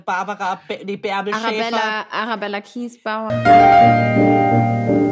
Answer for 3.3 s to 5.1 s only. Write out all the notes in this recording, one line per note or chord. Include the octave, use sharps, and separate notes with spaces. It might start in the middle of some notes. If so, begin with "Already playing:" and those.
Already playing: A#2 D#5
G3 D4 A4 F5
G5
F5
A#2
G3 D4 A4
A#2
G3 D4 A4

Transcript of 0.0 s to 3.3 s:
Barbara, Be nee, Bärbel Schäfer, Arabella, Arabella Kiesbauer.